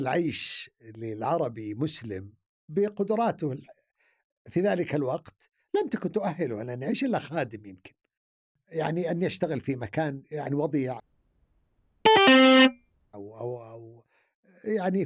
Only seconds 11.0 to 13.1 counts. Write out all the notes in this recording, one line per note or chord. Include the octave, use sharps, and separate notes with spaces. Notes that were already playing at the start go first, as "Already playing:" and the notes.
A4
G4
C4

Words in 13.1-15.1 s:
أو أو, أو يعني